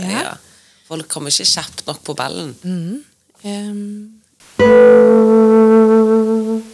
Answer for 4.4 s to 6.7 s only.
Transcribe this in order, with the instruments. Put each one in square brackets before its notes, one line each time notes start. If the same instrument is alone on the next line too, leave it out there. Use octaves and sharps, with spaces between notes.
[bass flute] A3 [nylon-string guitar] B4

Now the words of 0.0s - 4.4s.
Ja. Ja. Folk kommer ikke kjapt nok på ballen. Em,